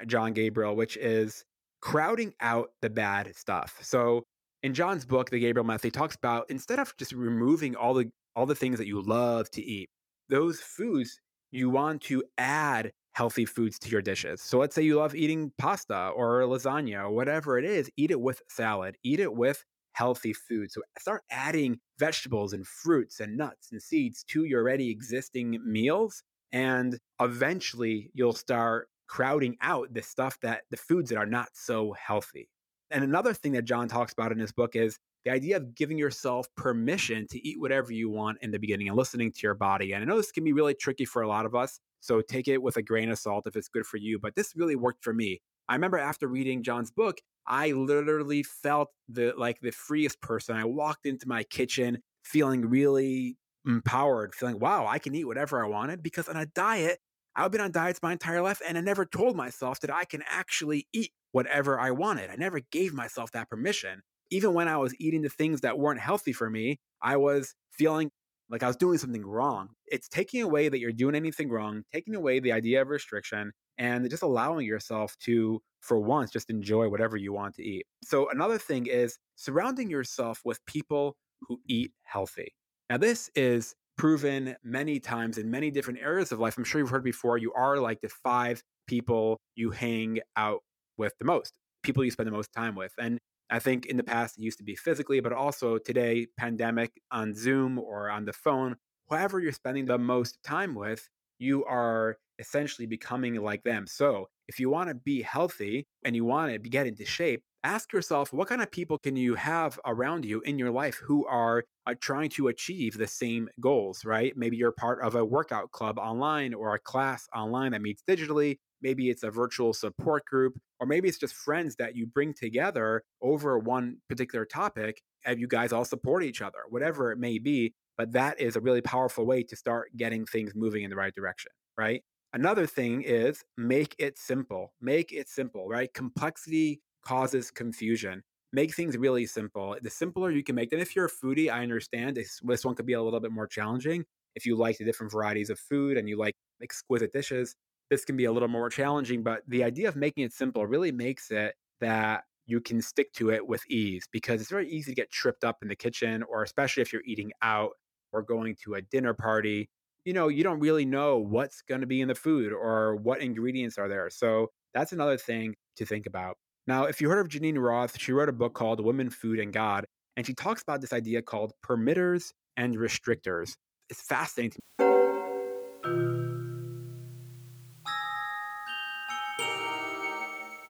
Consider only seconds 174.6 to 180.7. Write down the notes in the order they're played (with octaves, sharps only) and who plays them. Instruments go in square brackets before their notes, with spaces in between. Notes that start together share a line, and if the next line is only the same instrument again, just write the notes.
[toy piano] C#4 G4 B4 C#5 F#5 A#5
[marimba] B2 D#3 F4 E6
[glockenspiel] G#5 D#6 E6 G#6 A#6
G6 F7 G7
G#5 E6 C#7 G7
[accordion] A2 D#4 G4 [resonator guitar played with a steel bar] A#4 [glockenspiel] E6 F7 G7 [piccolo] C#7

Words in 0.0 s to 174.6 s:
Jon Gabriel, which is crowding out the bad stuff. So in Jon's book, The Gabriel Method, he talks about instead of just removing all the all the things that you love to eat, those foods you want to add healthy foods to your dishes. So let's say you love eating pasta or lasagna or whatever it is, eat it with salad, eat it with healthy food. So start adding vegetables and fruits and nuts and seeds to your already existing meals. And eventually you'll start crowding out the stuff that the foods that are not so healthy. And another thing that Jon talks about in his book is the idea of giving yourself permission to eat whatever you want in the beginning and listening to your body. And I know this can be really tricky for a lot of us. So take it with a grain of salt if it's good for you. But this really worked for me. I remember after reading Jon's book, I literally felt the like the freest person. I walked into my kitchen feeling really empowered, feeling, wow, I can eat whatever I wanted because on a diet, I've been on diets my entire life and I never told myself that I can actually eat whatever I wanted. I never gave myself that permission. Even when I was eating the things that weren't healthy for me, I was feeling like I was doing something wrong. It's taking away that you're doing anything wrong, taking away the idea of restriction, and just allowing yourself to, for once, just enjoy whatever you want to eat. So, another thing is surrounding yourself with people who eat healthy. Now, this is proven many times in many different areas of life. I'm sure you've heard before, you are like the five people you hang out with the most, people you spend the most time with. And I think in the past it used to be physically, but also today, pandemic on Zoom or on the phone, whoever you're spending the most time with, you are essentially becoming like them. So if you want to be healthy and you want to get into shape, ask yourself what kind of people can you have around you in your life who are uh, trying to achieve the same goals, right? Maybe you're part of a workout club online or a class online that meets digitally. Maybe it's a virtual support group, or maybe it's just friends that you bring together over one particular topic and you guys all support each other, whatever it may be. But that is a really powerful way to start getting things moving in the right direction, right? Another thing is make it simple. Make it simple, right? Complexity causes confusion. Make things really simple. The simpler you can make them, if you're a foodie, I understand this, this one could be a little bit more challenging. If you like the different varieties of food and you like exquisite dishes, this can be a little more challenging, but the idea of making it simple really makes it that you can stick to it with ease because it's very easy to get tripped up in the kitchen, or especially if you're eating out or going to a dinner party. You know, you don't really know what's going to be in the food or what ingredients are there. So that's another thing to think about. Now, if you heard of Geneen Roth, she wrote a book called Women, Food, and God, and she talks about this idea called permitters and restrictors. It's fascinating to